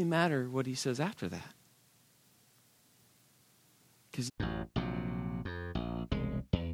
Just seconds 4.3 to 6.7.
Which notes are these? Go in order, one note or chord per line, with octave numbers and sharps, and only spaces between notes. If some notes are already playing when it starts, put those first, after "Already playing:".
A1 F#2
A#1 C3 F#3
F2
A#1
E1 C2 G#3
E2